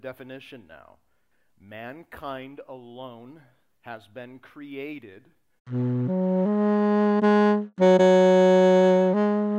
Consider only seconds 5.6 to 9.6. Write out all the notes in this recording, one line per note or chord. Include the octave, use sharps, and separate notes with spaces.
B2
F#3
G#3
G#3
F#3
F#3
G#3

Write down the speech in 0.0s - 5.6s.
definition now. Mankind alone has been created